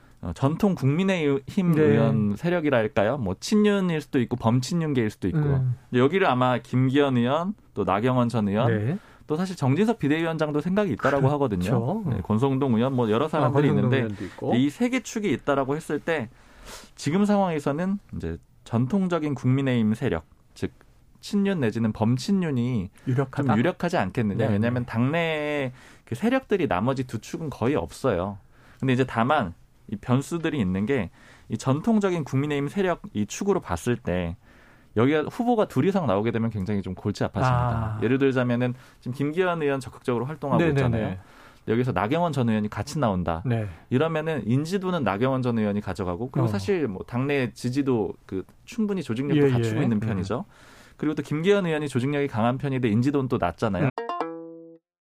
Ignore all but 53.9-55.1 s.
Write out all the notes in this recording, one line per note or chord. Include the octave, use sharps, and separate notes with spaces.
A#3
F4
E3